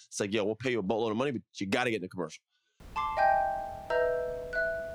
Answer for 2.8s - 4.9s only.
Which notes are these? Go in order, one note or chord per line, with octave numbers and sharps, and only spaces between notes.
A5 C6 D6 C7
D#5 E5 G5 G#5 G6
B4 D#5 E5 A#5 E6 G6
E5 F#6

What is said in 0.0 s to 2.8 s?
It's like, yo, we'll pay you a boatload of money, but you got to get in the commercial